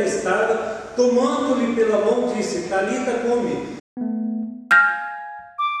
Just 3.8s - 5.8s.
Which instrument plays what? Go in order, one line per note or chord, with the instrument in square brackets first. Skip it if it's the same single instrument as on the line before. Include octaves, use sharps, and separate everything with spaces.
[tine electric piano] A3 B3
[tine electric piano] F5 G#5 G#6 [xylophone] F6 G6 A#6
[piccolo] D6